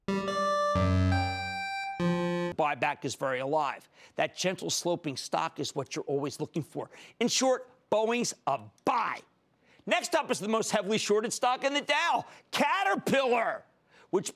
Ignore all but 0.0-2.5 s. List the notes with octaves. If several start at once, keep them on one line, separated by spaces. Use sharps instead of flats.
G3
D5
F#2
G5
F3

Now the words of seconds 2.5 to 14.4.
buyback is very alive. That gentle sloping stock is what you're always looking for. In short, Boeing's a buy. Next up is the most heavily shorted stock in the Dow, Caterpillar which